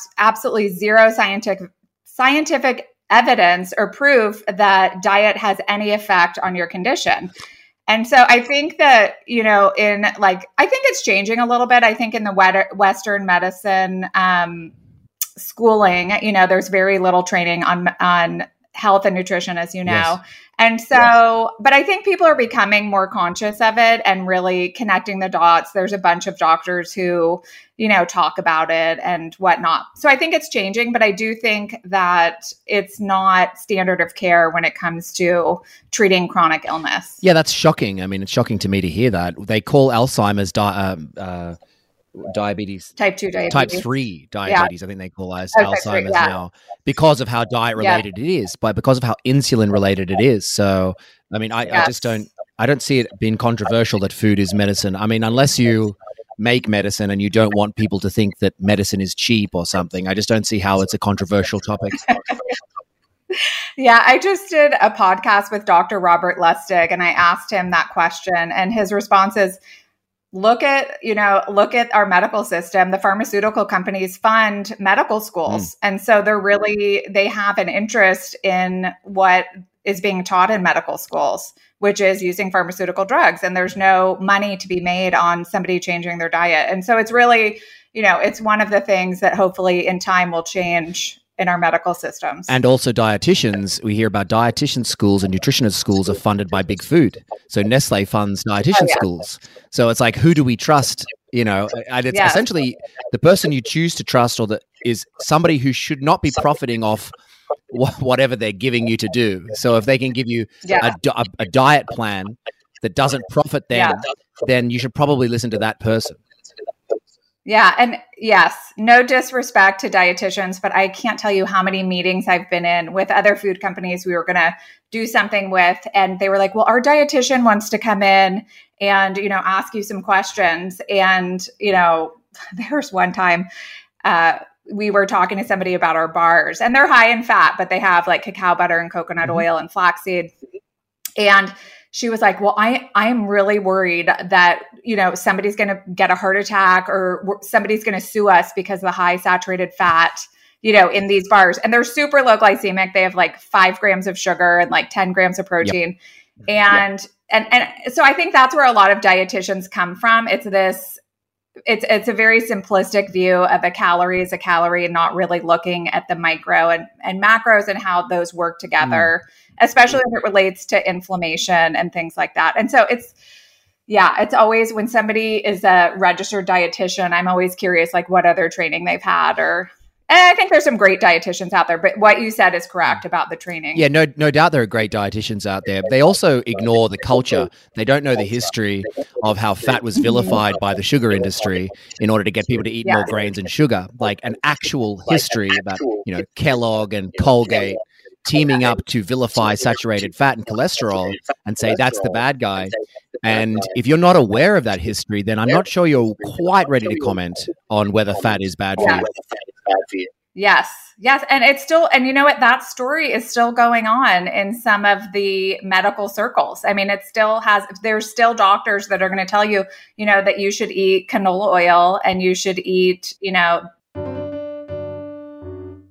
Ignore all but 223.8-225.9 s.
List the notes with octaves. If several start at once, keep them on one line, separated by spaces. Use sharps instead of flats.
G2 D3 F#3 D4
C4
D4
D4
G2 D3 F#3 D4
F#2 F#3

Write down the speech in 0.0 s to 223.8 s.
absolutely zero scientific scientific evidence or proof that diet has any effect on your condition. And so I think that, you know, in like, I think it's changing a little bit. I think in the Western medicine um, schooling, you know, there's very little training on, on health and nutrition, as you know. Yes. And so, but I think people are becoming more conscious of it and really connecting the dots. There's a bunch of doctors who, you know, talk about it and whatnot. So I think it's changing, but I do think that it's not standard of care when it comes to treating chronic illness. Yeah, that's shocking. I mean, it's shocking to me to hear that. They call Alzheimer's di- um uh, diabetes type two diabetes. type 3 diabetes i think they call us Oh, type three, alzheimer's yeah. now because of how diet related it is but because of how insulin related it is so i mean I, I just don't i don't see it being controversial that food is medicine i mean unless you make medicine and you don't want people to think that medicine is cheap or something i just don't see how it's a controversial topic Yeah, I just did a podcast with Dr. Robert Lustig and I asked him that question and his response is look at, you know, look at our medical system. The pharmaceutical companies fund medical schools. Mm. And so they're really they have an interest in what is being taught in medical schools, which is using pharmaceutical drugs and there's no money to be made on somebody changing their diet. And so it's really, you know, it's one of the things that hopefully in time will change in our medical systems. And also dietitians, we hear about dietitian schools and nutritionist schools are funded by big food. So Nestle funds dietitian Oh, yeah. schools. So it's like, who do we trust? You know, and it's Yeah. essentially the person you choose to trust or that is somebody who should not be profiting off whatever they're giving you to do. So if they can give you yeah. a, a, a diet plan that doesn't profit them, then you should probably listen to that person. Yeah. And yes, no disrespect to dietitians, but I can't tell you how many meetings I've been in with other food companies we were going to do something with. And they were like, well, our dietitian wants to come in and, you know, ask you some questions. And, you know, there's one time, uh, we were talking to somebody about our bars and they're high in fat, but they have like cacao butter and coconut Mhm. oil and flaxseed. And she was like, "Well, I I'm really worried that you know somebody's going to get a heart attack or somebody's going to sue us because of the high saturated fat, you know, in these bars. And they're super low glycemic. They have like five grams of sugar and like ten grams of protein, and and and so I think that's where a lot of dietitians come from. It's this." It's it's a very simplistic view of a calorie as a calorie and not really looking at the micro and, and macros and how those work together mm. especially if it relates to inflammation and things like that. And so it's, yeah, it's always when somebody is a registered dietitian, I'm always curious, like what other training they've had or. And I think there's some great dietitians out there, but what you said is correct mm. about the training. Yeah, no, no doubt there are great dietitians out there. They also ignore the culture. They don't know the history of how fat was vilified by the sugar industry in order to get people to eat more grains and sugar. Like an actual history about, you know, Kellogg and Colgate teaming up to vilify saturated fat and cholesterol and say that's the bad guy. And if you're not aware of that history, then I'm not sure you're quite ready to comment on whether fat is bad for Yeah. you. Yes. Yes. And it's still, and you know what? That story is still going on in some of the medical circles. I mean, it still has, there's still doctors that are going to tell you, you know, that you should eat canola oil and you should eat, you know,